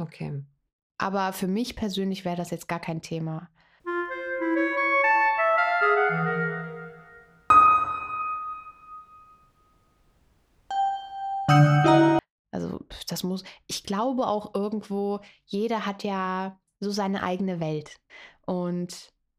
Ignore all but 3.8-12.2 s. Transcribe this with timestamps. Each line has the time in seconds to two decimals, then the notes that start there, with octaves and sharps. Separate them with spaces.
3.86 F4
4.10 C5
4.39 E4
4.56 C#5
4.77 C#6
5.03 A5
5.38 E5
5.58 F5
5.82 G#4
5.96 F#5
6.10 E3
6.25 A#4
7.50 D#6
10.71 G5
11.48 D3 F#5 D#6 E6 G6 C#7
11.84 E4 F#4 D#5 F#5 A#5